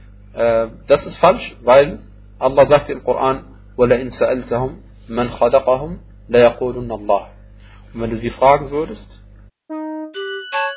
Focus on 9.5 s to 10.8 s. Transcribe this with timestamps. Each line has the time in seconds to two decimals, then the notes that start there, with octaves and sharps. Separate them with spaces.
9.69 D#4
10.14 G4 F#6
10.53 C#5 A5